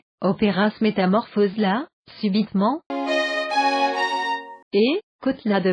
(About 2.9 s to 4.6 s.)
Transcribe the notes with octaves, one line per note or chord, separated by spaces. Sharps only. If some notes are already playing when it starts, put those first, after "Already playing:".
Already playing: C#4 F4 G#4
D#5
A#3 C#4 F#4 G#5
A#5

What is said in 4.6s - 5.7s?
et, côte là de